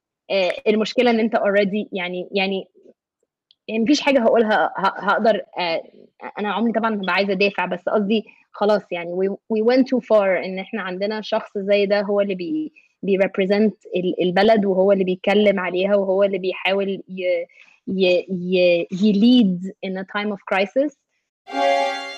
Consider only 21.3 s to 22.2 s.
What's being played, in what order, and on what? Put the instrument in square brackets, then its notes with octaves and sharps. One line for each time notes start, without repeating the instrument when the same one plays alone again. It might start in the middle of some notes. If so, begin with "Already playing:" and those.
[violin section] C#4 G4 F5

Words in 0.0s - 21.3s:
آه، المشكلة إن أنت already يعني يعني يعني مفيش حاجة هقولها هقدر أنا عمري طبعا هبقى عايزة أدافع بس قصدي خلاص يعني we, we went too far إن إحنا عندنا شخص زي ده هو اللي بي بي represent البلد وهو اللي بيتكلم عليها وهو اللي بيحاول ي ي ي ي lead in a time of crisis.